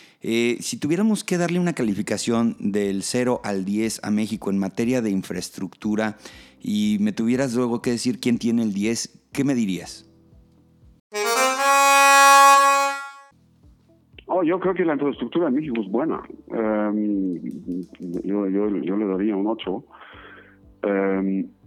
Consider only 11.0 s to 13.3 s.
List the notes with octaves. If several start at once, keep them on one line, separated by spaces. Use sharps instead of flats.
G#3
A#3
C4
C#4
C#4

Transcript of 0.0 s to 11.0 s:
Eh, si tuviéramos que darle una calificación del 0 al 10 a México en materia de infraestructura y me tuvieras luego que decir quién tiene el 10, ¿qué me dirías?